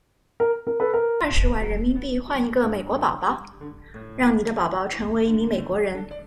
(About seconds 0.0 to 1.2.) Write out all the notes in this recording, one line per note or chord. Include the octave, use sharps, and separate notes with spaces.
A#4
A#4
A4 B4
A#4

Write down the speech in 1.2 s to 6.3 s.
二十万人民币换一个美国宝宝，让你的宝宝成为一名美国人，